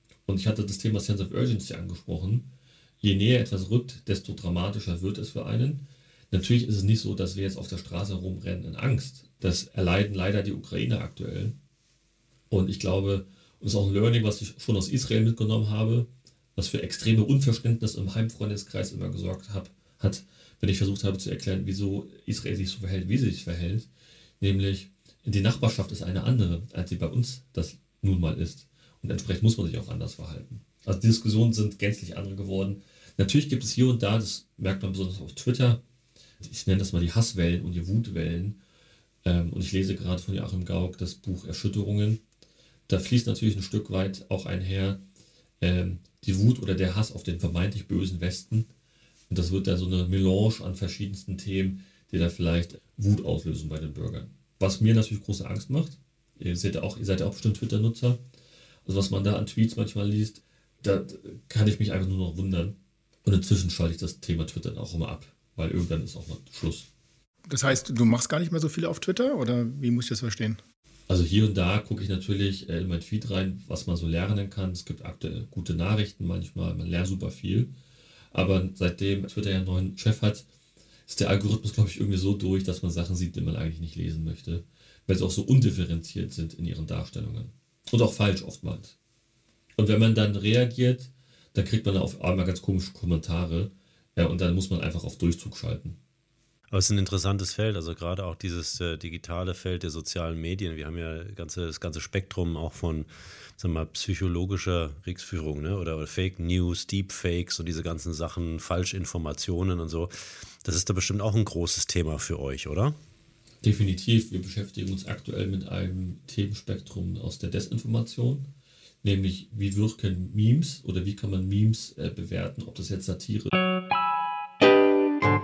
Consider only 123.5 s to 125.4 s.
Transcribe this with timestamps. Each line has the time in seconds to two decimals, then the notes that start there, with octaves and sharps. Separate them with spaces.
123.53 F#3 C#5
123.91 G#5 B5 E6
124.62 D4 G4 B4 D#5
125.22 B1 G#2 D3 C6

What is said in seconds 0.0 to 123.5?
Und ich hatte das Thema Sense of Urgency angesprochen. Je näher etwas rückt, desto dramatischer wird es für einen. Natürlich ist es nicht so, dass wir jetzt auf der Straße rumrennen in Angst. Das erleiden leider die Ukrainer aktuell. Und ich glaube, und das ist auch ein Learning, was ich schon aus Israel mitgenommen habe, was für extreme Unverständnis im Heimfreundeskreis immer gesorgt hab, hat, wenn ich versucht habe zu erklären, wieso Israel sich so verhält, wie sie sich verhält. Nämlich, die Nachbarschaft ist eine andere, als sie bei uns das nun mal ist. Und entsprechend muss man sich auch anders verhalten. Also die Diskussionen sind gänzlich andere geworden. Natürlich gibt es hier und da, das merkt man besonders auf Twitter, ich nenne das mal die Hasswellen und die Wutwellen. Ähm, und ich lese gerade von Joachim Gauck das Buch Erschütterungen. Da fließt natürlich ein Stück weit auch einher ähm, die Wut oder der Hass auf den vermeintlich bösen Westen. Und das wird dann so eine Melange an verschiedensten Themen, die da vielleicht Wut auslösen bei den Bürgern. Was mir natürlich große Angst macht, ihr ja auch, ihr seid ja auch bestimmt Twitter-Nutzer, also was man da an Tweets manchmal liest, da kann ich mich einfach nur noch wundern. Und inzwischen schalte ich das Thema Twitter dann auch immer ab, weil irgendwann ist auch mal Schluss. Das heißt, du machst gar nicht mehr so viel auf Twitter oder wie muss ich das verstehen? Also hier und da gucke ich natürlich äh, in mein Feed rein, was man so lernen kann. Es gibt aktuell gute Nachrichten manchmal, man lernt super viel. Aber seitdem Twitter ja einen neuen Chef hat, ist der Algorithmus, glaube ich, irgendwie so durch, dass man Sachen sieht, die man eigentlich nicht lesen möchte, weil sie auch so undifferenziert sind in ihren Darstellungen. Und auch falsch oftmals. Und wenn man dann reagiert, dann kriegt man auf einmal ganz komische Kommentare ja, und dann muss man einfach auf Durchzug schalten. Aber es ist ein interessantes Feld, also gerade auch dieses äh, digitale Feld der sozialen Medien. Wir haben ja ganze, das ganze Spektrum auch von sagen wir mal, psychologischer Kriegsführung ne? oder, oder Fake News, Deepfakes und diese ganzen Sachen, Falschinformationen und so. Das ist da bestimmt auch ein großes Thema für euch, oder? Definitiv. Wir beschäftigen uns aktuell mit einem Themenspektrum aus der Desinformation, nämlich wie wirken Memes oder wie kann man Memes äh, bewerten, ob das jetzt Satire